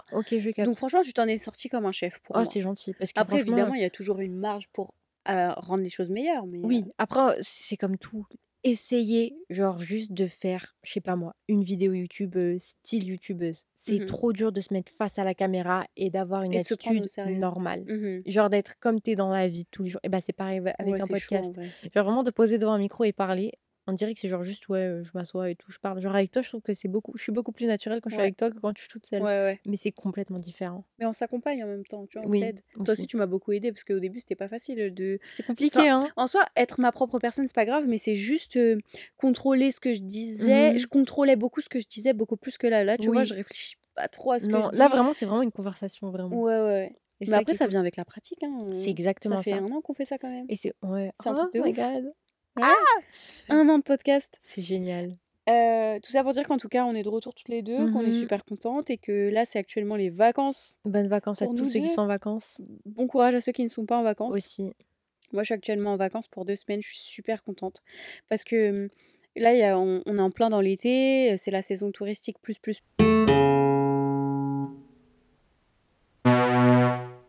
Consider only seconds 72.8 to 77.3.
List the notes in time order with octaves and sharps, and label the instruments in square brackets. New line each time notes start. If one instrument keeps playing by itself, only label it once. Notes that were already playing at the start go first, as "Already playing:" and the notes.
[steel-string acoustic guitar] A3
C#3
[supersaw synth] B2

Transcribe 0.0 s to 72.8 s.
Ok, je capte. Donc franchement, tu t'en es sorti comme un chef pour oh, moi. c'est gentil. Parce que Après, évidemment, il y a toujours une marge pour euh, rendre les choses meilleures. Mais, Oui, euh, après, c'est comme tout essayer, genre, juste de faire, je sais pas moi, une vidéo YouTube style YouTubeuse. C'est mmh trop dur de se mettre face à la caméra et d'avoir une attitude normale. Mmh genre d'être comme t'es dans la vie tous les jours. Et bah c'est pareil avec un podcast. genre vraiment de poser devant un micro et parler on dirait que c'est genre juste, ouais, je m'assois et tout, je parle. Genre avec toi, je trouve que c'est beaucoup, je suis beaucoup plus naturelle quand je suis avec toi que quand je suis toute seule. Ouais, ouais. Mais c'est complètement différent. Mais on s'accompagne en même temps, tu vois, on s'aide. Toi aussi, tu m'as beaucoup aidé parce qu'au début, c'était pas facile de. C'était compliqué, hein. En soi, être ma propre personne, c'est pas grave, mais c'est juste contrôler ce que je disais. Mmh je contrôlais beaucoup ce que je disais, beaucoup plus que là. Là, tu vois, je réfléchis pas trop à ce non, que je là, vraiment, c'est vraiment une conversation, vraiment. Ouais, ouais. mais après, ça vient avec la pratique. Hein. C'est exactement ça. Ça fait un an qu'on fait ça quand même. Et c'est ouais. C'est un truc oh my god. Ah Un an de podcast. C'est génial. tout ça pour dire qu'en tout cas, on est de retour toutes les deux, qu'on est mmh super contentes et que là, c'est actuellement les vacances. Bonnes vacances à tous ceux qui sont en vacances. Bon courage à ceux qui ne sont pas en vacances. Aussi. Moi, je suis actuellement en vacances pour deux semaines. Je suis super contente parce que mmh, Là, y a, on, est en plein dans l'été, c'est la saison touristique plus, plus,